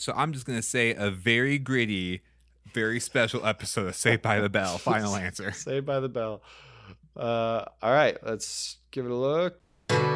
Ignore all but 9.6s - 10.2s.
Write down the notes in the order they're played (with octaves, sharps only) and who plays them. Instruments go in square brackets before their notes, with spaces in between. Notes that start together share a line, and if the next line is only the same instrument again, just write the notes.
[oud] B2 D3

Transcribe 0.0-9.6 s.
So I'm just gonna say a very gritty, very special episode of Saved by the Bell. Final answer. Saved by the Bell. Uh, all right, let's give it a look.